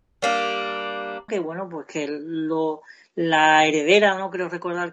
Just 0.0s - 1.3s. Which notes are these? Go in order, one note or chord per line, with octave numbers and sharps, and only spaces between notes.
G3 A#3 D4